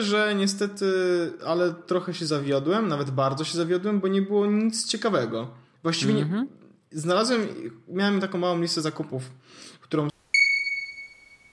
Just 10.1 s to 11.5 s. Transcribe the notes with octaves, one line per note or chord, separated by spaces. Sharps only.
C#7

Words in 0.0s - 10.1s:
że niestety, ale trochę się zawiodłem, nawet bardzo się zawiodłem, bo nie było nic ciekawego. Właściwie mm -hmm. nie, mhm. znalazłem, miałem taką małą listę zakupów, którą